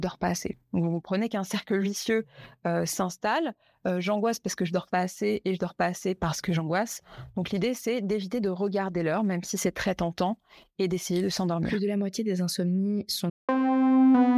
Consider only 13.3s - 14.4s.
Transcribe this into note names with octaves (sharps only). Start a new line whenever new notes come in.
C4
B3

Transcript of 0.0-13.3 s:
dors pas assez. Donc vous prenez qu'un cercle vicieux euh, s'installe. Euh, j'angoisse parce que je dors pas assez et je dors pas assez parce que j'angoisse. Donc l'idée c'est d'éviter de regarder l'heure, même si c'est très tentant, et d'essayer de s'endormir. Plus de la moitié des insomnies sont